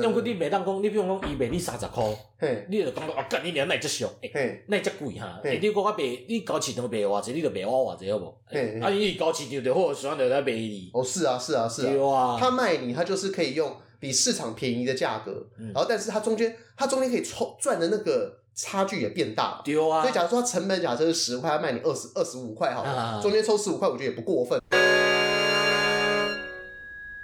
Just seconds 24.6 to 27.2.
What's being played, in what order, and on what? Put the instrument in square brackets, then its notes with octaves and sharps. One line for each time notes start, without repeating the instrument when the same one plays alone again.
[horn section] D3 G#3 [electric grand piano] F#4 B4 C#5 [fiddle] F6 [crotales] G#6